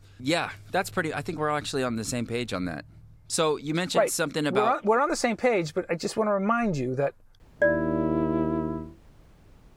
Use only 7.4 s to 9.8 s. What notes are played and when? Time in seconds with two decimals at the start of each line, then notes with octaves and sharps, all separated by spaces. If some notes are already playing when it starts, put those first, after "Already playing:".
7.62 D#2 E4 D5